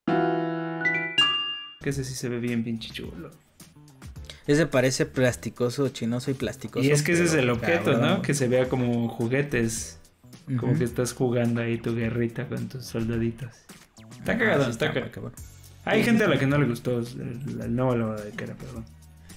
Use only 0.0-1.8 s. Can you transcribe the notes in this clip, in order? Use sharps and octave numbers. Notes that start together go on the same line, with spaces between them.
E3 F4 F#4
F#6 B6
D7
D6 G#6 F7